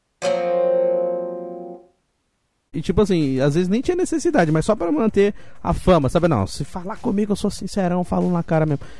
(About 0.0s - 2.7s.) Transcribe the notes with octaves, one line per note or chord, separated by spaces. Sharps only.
F3 F#3 A#3 C4